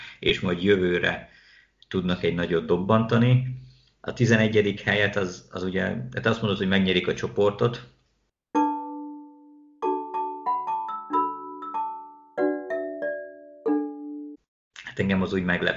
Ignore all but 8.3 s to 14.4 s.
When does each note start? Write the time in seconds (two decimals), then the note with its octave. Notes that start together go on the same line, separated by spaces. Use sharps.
8.55 D4 B4 A5 D6
9.82 D4 F#4 A4 A5 D6
10.14 A5 D6
10.46 F#5 B5
10.67 A5 D6
10.88 E6
11.10 D4 F#4 A4 B5 E6
11.62 E6
11.74 A5 D6
12.38 D4 F#4 B4 D5 F#5
12.70 E5
13.02 D5
13.66 D4 A4